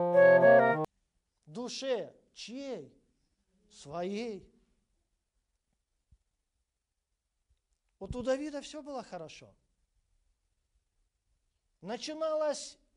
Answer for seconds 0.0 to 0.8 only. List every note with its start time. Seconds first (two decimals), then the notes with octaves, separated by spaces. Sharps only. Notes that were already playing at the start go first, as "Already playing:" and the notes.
Already playing: F3
0.14 C3 C#5
0.41 A#3 C#5
0.59 A#4
0.68 D#3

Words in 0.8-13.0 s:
Душе. Чьей? Своей. Вот у Давида все было хорошо. Начиналось